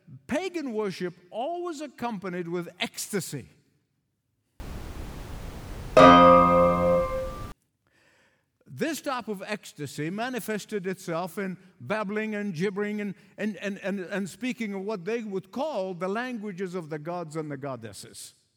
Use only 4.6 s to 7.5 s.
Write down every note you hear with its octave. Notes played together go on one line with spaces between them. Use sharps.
F2 C5 D#5 D6